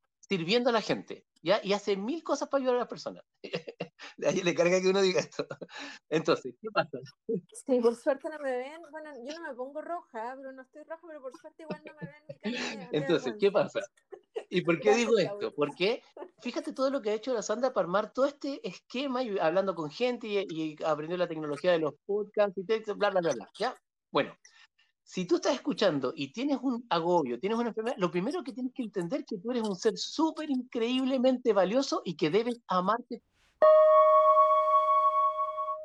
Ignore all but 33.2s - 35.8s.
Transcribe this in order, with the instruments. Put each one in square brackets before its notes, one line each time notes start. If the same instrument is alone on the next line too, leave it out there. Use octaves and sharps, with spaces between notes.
[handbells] D#5 [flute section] C#6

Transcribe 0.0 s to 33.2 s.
sirviendo a la gente. ¿Ya? Y hace mil cosas para ayudar a las personas. a ella le carga que uno diga esto. Entonces, ¿qué pasa? Sí, por suerte no me ven. Bueno, yo no me pongo roja, pero no estoy roja, pero por suerte igual no me ven mi cara Entonces, ¿qué pasa? ¿Y por qué digo esto? Porque fíjate todo lo que ha hecho la Sandra para armar todo este esquema y hablando con gente y, y aprendiendo la tecnología de los podcasts y textos, bla, bla, bla, bla. ¿Ya? Bueno, si tú estás escuchando y tienes un agobio, tienes una enfermedad, lo primero que tienes que entender es que tú eres un ser súper increíblemente valioso y que debes amarte